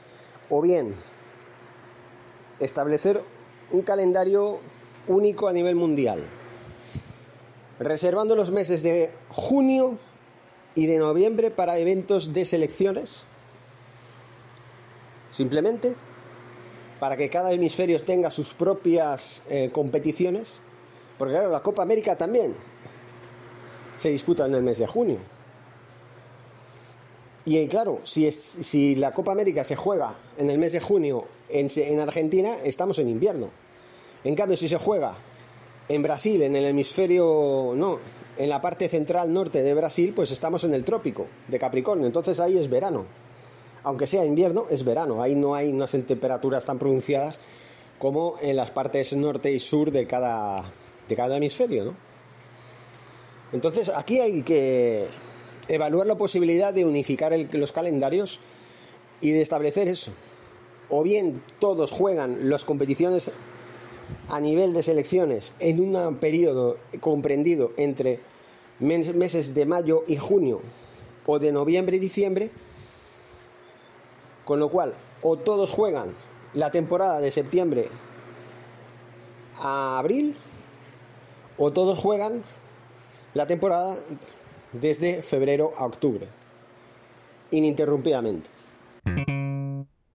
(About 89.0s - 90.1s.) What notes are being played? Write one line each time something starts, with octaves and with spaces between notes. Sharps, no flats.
F2
C#3
C#3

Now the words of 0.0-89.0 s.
o bien establecer un calendario único a nivel mundial, reservando los meses de junio y de noviembre para eventos de selecciones, simplemente para que cada hemisferio tenga sus propias eh, competiciones, porque claro, la Copa América también se disputa en el mes de junio. Y claro, si, si la Copa América se juega en el mes de junio en, Argentina, estamos en invierno. En cambio, si se juega en Brasil, en el hemisferio, no, en la parte central norte de Brasil, pues estamos en el trópico de Capricornio. Entonces ahí es verano. Aunque sea invierno, es verano. Ahí no hay unas temperaturas tan pronunciadas como en las partes norte y sur de cada, de cada hemisferio, ¿no? Entonces aquí hay que evaluar la posibilidad de unificar los calendarios y de establecer eso. O bien todos juegan las competiciones a nivel de selecciones en un periodo comprendido entre meses de mayo y junio o de noviembre y diciembre, con lo cual o todos juegan la temporada de septiembre a abril o todos juegan la temporada desde febrero a octubre, ininterrumpidamente.